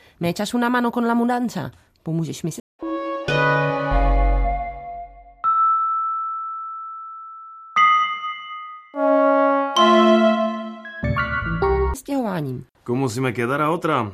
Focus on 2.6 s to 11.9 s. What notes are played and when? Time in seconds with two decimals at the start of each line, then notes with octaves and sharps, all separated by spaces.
2.82 E4 C#5
3.28 D3 C#4 B4 D5 D#5
3.91 F#1 F5
5.44 E6
7.76 D#6 B6 C7 F#7
8.96 C#4 D#5
9.77 A3 F4 E5 C6
10.85 G#6
11.03 D2 A2 C3 D5 A6 C#7
11.16 C#6 D6 F6 F#6 B6
11.42 G#1 E3
11.61 C2 G4 A#5 C#6